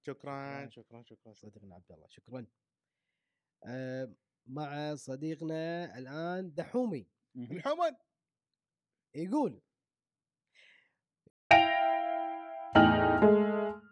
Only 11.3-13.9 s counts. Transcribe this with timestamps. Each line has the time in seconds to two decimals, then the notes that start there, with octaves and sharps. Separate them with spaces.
11.51 E4 F5 G5 A#6 D7 F7
12.75 E2 A2 D#4 G5 F6 F#7
13.22 G#3 A3